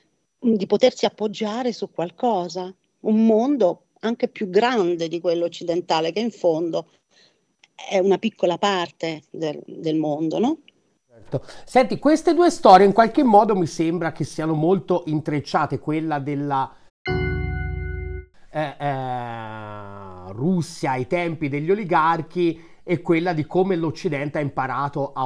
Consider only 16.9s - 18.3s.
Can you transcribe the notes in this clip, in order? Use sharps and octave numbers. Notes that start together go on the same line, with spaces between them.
A#1 E2 D3 F#4 F#6 C7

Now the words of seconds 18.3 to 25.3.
eh, eh, Russia ai tempi degli oligarchi è quella di come l'Occidente ha imparato a